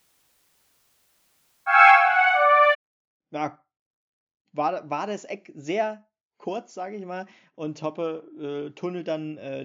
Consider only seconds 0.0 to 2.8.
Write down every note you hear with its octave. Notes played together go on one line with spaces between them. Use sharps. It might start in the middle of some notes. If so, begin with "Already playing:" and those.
F5 G5 G#5 C#6 E6
F#5
D5